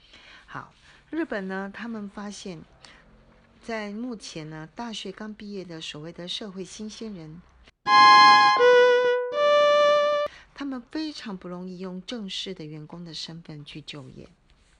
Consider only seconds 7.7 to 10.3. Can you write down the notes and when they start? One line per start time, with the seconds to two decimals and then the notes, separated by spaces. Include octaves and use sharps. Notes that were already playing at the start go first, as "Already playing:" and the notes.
7.88 G#5 C6
8.59 B4
9.35 D5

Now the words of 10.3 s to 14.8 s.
他们非常不容易用正式的员工的身份去就业。